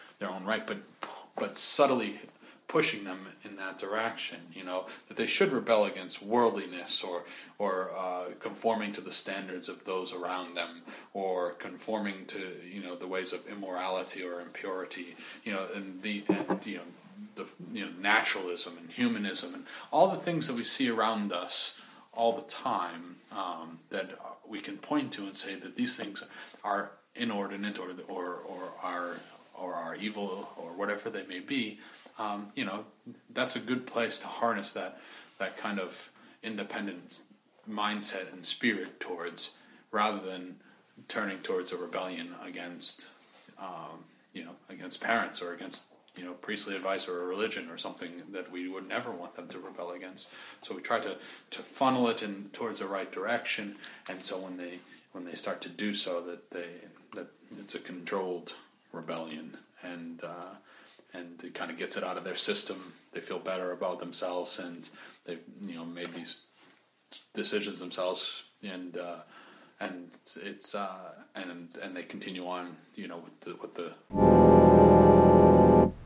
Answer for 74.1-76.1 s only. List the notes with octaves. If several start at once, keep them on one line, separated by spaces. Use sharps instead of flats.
E2 B2 F3 G3 G#3 D4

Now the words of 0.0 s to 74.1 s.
their own right, but but subtly pushing them in that direction. You know that they should rebel against worldliness or or uh, conforming to the standards of those around them, or conforming to you know the ways of immorality or impurity. You know, and the and, you know the you know naturalism and humanism and all the things that we see around us all the time um, that we can point to and say that these things are inordinate or or or are or are evil or whatever they may be, um, you know, that's a good place to harness that that kind of independent mindset and spirit towards, rather than turning towards a rebellion against, um, you know, against parents or against you know priestly advice or a religion or something that we would never want them to rebel against. So we try to to funnel it in towards the right direction, and so when they when they start to do so, that they that it's a controlled rebellion, and uh, and it kind of gets it out of their system. They feel better about themselves, and they've you know made these decisions themselves, and uh, and it's uh, and and they continue on, you know, with the with the,